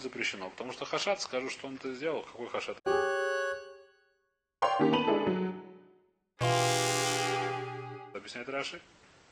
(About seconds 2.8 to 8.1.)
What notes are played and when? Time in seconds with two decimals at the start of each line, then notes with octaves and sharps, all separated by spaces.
2.86 G4 G#4 C#5 F#6
4.62 C#5 D5 F5 G5 C6 D6
4.79 D#3 A#3 C#4 G4
4.92 B3 A5 B5 D#7 F#7
5.07 G#3 D4 E4 G#4 A4
5.27 F#3
6.41 B2 E3 A#3 D4 F4 G4 G#4 C6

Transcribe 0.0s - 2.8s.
это запрещено? Потому что Хашат, скажу, что он это сделал. Какой Хашат,